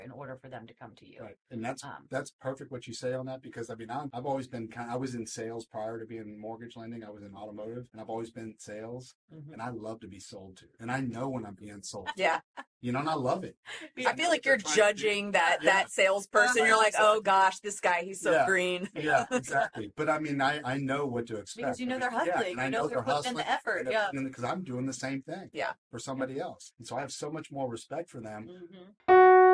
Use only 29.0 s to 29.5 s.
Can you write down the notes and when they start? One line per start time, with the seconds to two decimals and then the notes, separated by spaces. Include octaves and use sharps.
29.08 F#4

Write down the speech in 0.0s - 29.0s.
in order for them to come to you. Right, and that's Um, that's perfect what you say on that because I mean I'm, I've always been kind. I was in sales prior to being mortgage lending. I was in automotive, and I've always been sales, mhm. and I love to be sold to, and I know when I'm being sold. yeah You know, and I love it. i feel like you're They're trying to do- judging that Yeah. that salesperson you're like oh gosh this guy he's so Yeah. green Yeah, exactly. But I mean, I, I know what to expect Because you know I they're yeah, hustling. and I you know, they're putting in the effort. Yeah. Because I'm doing the same thing. Yeah. For somebody else, and so I have so much more respect for them Mhm.